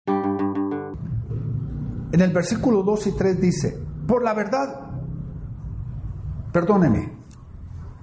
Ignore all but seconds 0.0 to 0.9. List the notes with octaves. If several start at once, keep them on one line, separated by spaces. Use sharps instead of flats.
G2 G3 G4
G2
G2
G2
D3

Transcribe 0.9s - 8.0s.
en el versículo 2 y 3 dice, por la verdad, perdóneme,